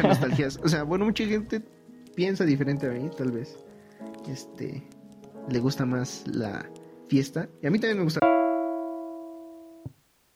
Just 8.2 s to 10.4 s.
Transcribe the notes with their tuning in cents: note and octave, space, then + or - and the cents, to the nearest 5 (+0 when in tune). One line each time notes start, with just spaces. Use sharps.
E4 +0 C#5 +0 F5 +0